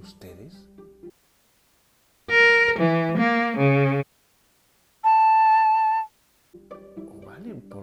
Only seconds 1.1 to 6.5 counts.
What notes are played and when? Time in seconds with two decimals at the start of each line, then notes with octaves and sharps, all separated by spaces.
2.31 A#4
2.79 E3
3.17 A#3
3.57 C#3
5.04 A5